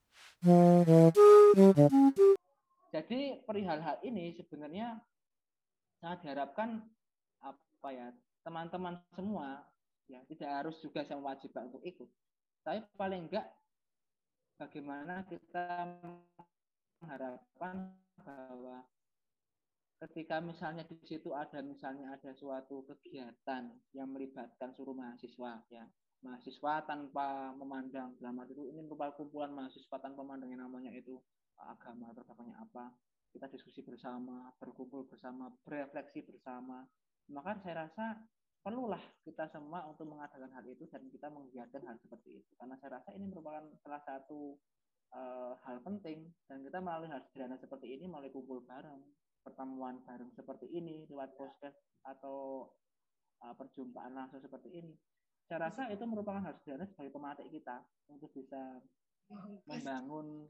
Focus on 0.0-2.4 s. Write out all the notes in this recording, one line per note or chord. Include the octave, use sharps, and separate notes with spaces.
F3
E3
G#4
G3
D3
C#4
G4